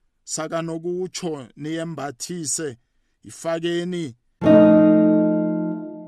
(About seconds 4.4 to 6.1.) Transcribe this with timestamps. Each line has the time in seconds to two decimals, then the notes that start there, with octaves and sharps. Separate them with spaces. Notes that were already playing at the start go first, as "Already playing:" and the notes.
4.41 F3 A3 D#4